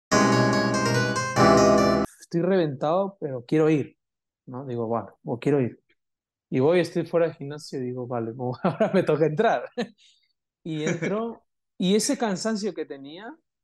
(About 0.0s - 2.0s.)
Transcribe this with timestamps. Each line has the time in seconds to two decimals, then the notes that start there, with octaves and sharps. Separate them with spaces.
0.12 C2 B2 G#3 C#4 D#5
0.32 C#5
0.53 C#5
0.74 C5
0.86 A#4
0.95 B4
1.16 C5
1.36 C#2 C3 E3 D5
1.57 D#5
1.78 D5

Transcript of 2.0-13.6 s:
estoy reventado, pero quiero ir, ¿no? Digo, bueno, o quiero ir. Y voy, estoy fuera del gimnasio y digo, vale, pues ahora me toca entrar. Y entro, y ese cansancio que tenía